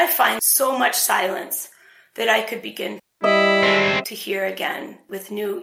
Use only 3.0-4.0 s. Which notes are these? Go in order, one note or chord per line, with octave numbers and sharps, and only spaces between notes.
G3 E4 D#5 E5
G#3 C4